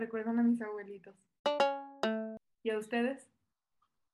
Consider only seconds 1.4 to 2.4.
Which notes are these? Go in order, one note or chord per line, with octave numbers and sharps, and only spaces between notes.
D4
C#4
A3